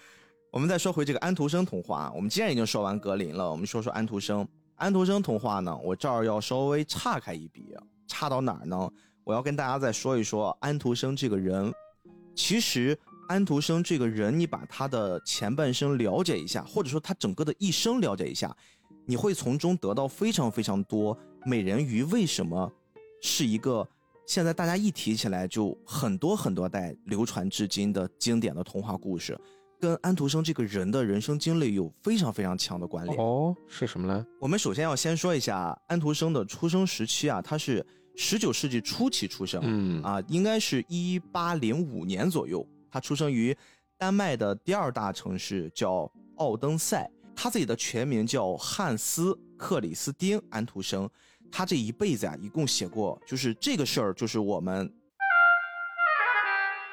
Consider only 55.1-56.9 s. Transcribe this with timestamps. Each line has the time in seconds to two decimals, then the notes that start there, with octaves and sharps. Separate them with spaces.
55.21 G5
55.31 F5
55.98 F5
56.06 D#5
56.16 D5
56.20 G#4
56.26 B4
56.35 G#4
56.45 G4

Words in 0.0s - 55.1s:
我们再说回这个安徒生童话，我们既然已经说完格林了，我们说说安徒生。安徒生童话呢，我这儿要稍微岔开一笔，岔到哪儿呢？我要跟大家再说一说安徒生这个人。其实安徒生这个人，你把他的前半生了解一下，或者说他整个的一生了解一下，你会从中得到非常非常多美人鱼为什么是一个现在大家一提起来就很多很多代流传至今的经典的童话故事。跟安徒生这个人的人生经历有非常非常强的关联哦，是什么呢？我们首先要先说一下安徒生的出生时期啊，他是十九世纪初期出生，嗯啊，应该是一八零五年左右，他出生于丹麦的第二大城市叫奥登塞，他自己的全名叫汉斯·克里斯丁·安徒生，他这一辈子啊，一共写过，就是这个事儿，就是我们。